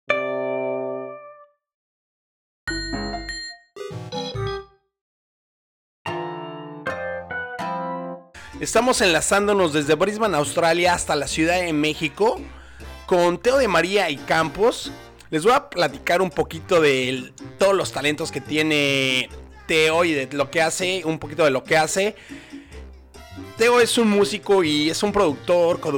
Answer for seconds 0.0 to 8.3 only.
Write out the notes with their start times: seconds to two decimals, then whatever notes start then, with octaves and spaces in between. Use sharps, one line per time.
0.10 C3 D5
2.68 G1 E4 F#6 A#6
2.93 C#2 C#3
3.13 F5
3.29 A#6
3.76 G4 G#4 B4
3.91 G#2 B2 E3
4.12 E3 G3 C4 B4 G#5
4.34 A#1 A2 C#3 G4 D#6
4.47 G#5
6.06 D3 E3 F4 A#5
6.87 F2 C5 D5 D#5
7.31 B4 F#5
7.59 F3 C4 E4 B5